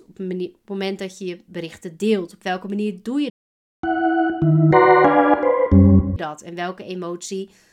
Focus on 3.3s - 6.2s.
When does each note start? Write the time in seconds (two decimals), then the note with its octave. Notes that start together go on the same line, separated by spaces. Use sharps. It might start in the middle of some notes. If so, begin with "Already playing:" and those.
3.83 E4 F#5
4.42 D#3 E4
4.72 F#4 B4 D5 F#5 A#5 C6
5.04 D4 B4 D5 F5 G#5
5.43 B4 C5
5.72 F#2 G3 C#4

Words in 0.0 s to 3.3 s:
Op, manier, op het moment dat je je berichten deelt, op welke manier doe je